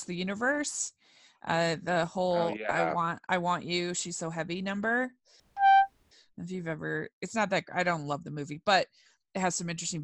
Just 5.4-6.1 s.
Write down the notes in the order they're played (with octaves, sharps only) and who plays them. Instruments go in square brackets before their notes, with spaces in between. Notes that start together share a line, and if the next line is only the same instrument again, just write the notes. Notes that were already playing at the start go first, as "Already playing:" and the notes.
[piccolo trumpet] G5